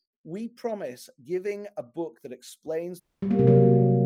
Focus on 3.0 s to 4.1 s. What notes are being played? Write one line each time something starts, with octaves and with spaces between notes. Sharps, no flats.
G3
A#3
C3
F#3